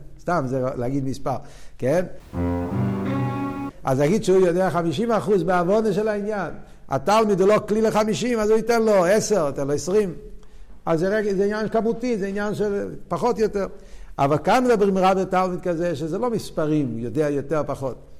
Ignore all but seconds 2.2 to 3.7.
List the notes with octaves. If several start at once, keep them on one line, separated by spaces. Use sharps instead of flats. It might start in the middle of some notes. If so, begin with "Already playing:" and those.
F2
G2 B2
B2 C#4